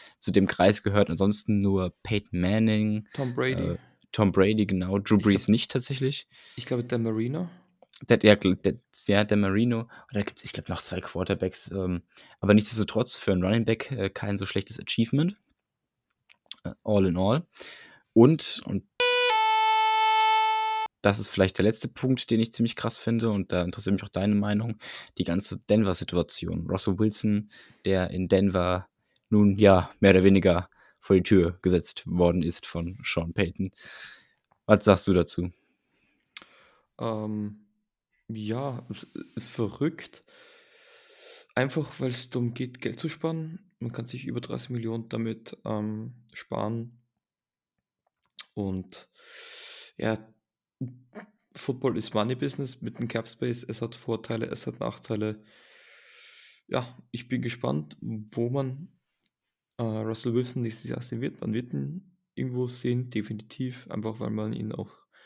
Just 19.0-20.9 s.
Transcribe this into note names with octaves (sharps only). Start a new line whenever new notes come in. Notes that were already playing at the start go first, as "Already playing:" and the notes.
Already playing: B4
A4